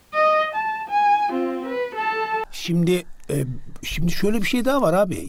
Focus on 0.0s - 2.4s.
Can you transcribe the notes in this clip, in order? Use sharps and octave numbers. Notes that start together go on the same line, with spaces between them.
D#5
A5
G#5
C4 F4
B4
A4 A5